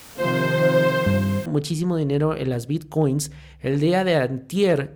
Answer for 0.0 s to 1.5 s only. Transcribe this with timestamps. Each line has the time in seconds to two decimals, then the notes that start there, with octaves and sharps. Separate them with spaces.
0.16 C3 D#3 F3 C5
1.06 G2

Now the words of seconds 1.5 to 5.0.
muchísimo dinero en las bitcoins, el día de antier,